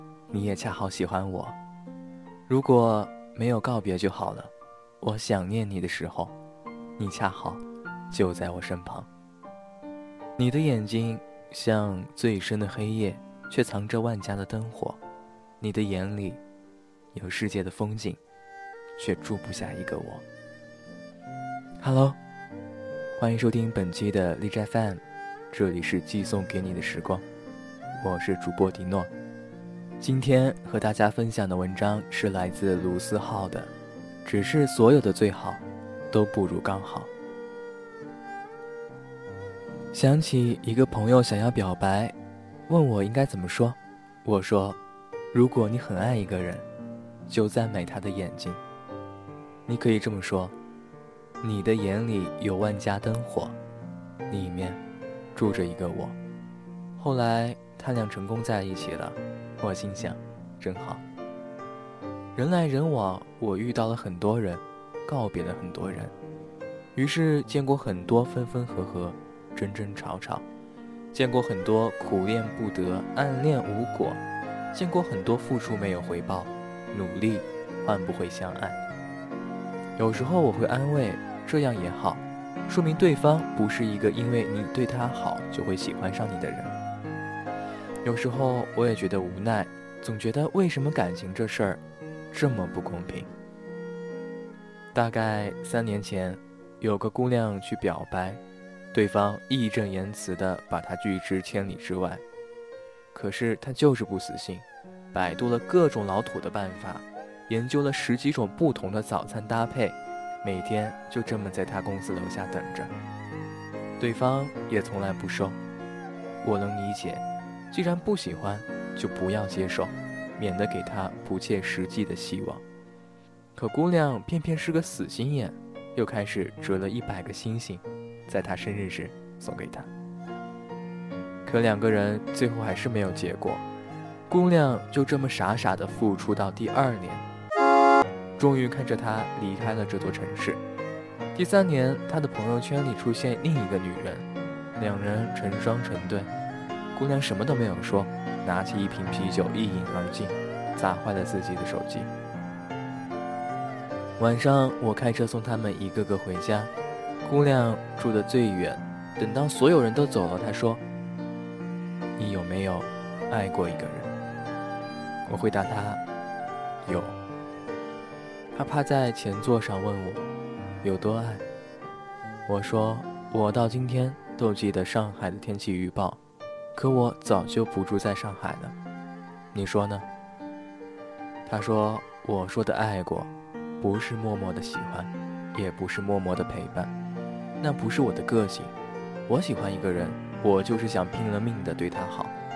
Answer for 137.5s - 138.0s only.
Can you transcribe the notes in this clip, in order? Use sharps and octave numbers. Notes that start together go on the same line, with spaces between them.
D#5
C#4 F4 G#4 F5